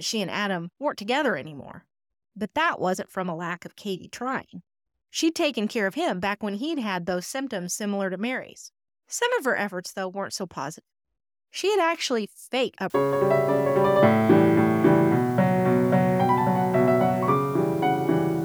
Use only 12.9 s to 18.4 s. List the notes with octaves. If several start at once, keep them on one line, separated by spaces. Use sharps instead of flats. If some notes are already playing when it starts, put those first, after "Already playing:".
C#3 C#5
C#5
G3
E5
C#3 D5
C#5
G3
D5
D5
A2 E5
E3 G3
A2
E3 G3
B2
F#3
B2
F#3
B2 G5
B5
A5
F#3
F#5
B2 E5
E5
F#3 F#5
C#6
C#3 D6
E3 G3
C#3 F#5
E3 G3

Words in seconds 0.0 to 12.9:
she and Adam weren't together anymore. But that wasn't from a lack of Katie trying. She'd taken care of him back when he'd had those symptoms similar to Mary's. Some of her efforts, though, weren't so positive. She had actually faked a